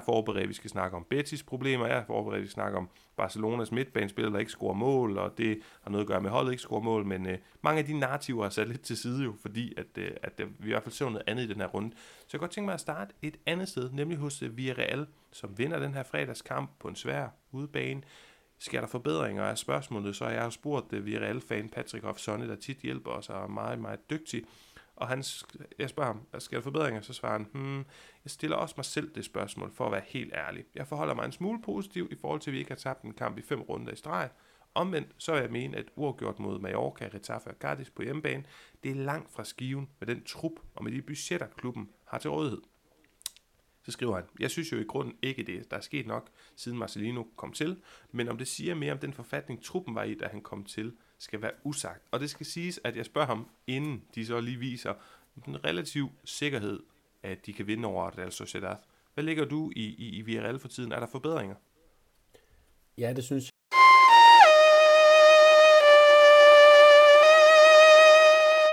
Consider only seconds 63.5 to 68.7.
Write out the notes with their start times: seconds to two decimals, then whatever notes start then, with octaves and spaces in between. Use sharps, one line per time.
63.74 C6
64.09 A#5
64.44 D#5
65.83 D5
67.22 D#5